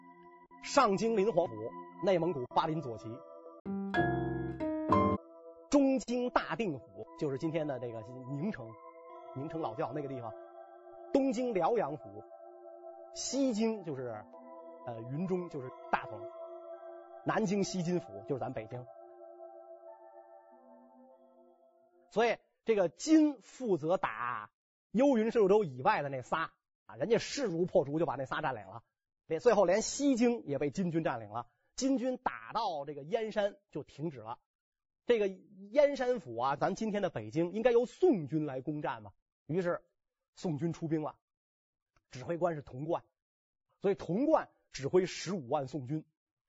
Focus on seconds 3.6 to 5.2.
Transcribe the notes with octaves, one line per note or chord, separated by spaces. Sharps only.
G3
C2 F3 F5 G#6
D#4
F2 G#2 G3 D5 C6